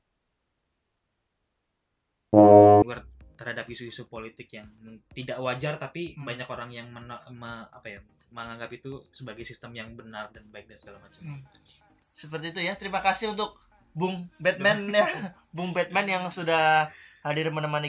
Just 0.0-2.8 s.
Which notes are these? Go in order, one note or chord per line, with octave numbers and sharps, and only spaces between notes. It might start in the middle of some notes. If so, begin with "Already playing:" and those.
G#2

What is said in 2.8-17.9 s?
aware terhadap isu-isu politik yang tidak wajar tapi Hmm. banyak orang yang mena- me- apa ya menganggap itu sebagai sistem yang benar dan baik dan segala macam Hmm. Seperti itu ya. Terima kasih untuk Bung Batman ya. Bung Batman yang sudah hadir menemani